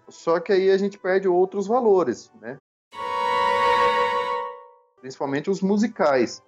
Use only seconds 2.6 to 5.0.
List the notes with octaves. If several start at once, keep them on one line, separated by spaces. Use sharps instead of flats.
A#4 B4 C#5 A#5 B5 C#6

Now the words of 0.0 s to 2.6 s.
Só que aí a gente perde outros valores, né?